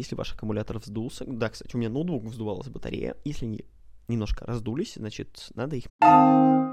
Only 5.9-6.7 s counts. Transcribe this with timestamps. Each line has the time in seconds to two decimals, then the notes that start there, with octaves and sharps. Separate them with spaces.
6.02 D#3 C4 F5 A5 D#6